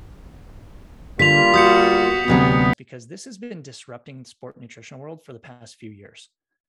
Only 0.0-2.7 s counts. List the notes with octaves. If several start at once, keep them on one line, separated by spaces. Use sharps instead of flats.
D3 G3 A#3 F4 B6 F7
B3 F#4 D#6 G6 C#7
D2 C3 F#3 B3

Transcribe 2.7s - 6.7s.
Because this has been disrupting the sport nutrition world for the past few years.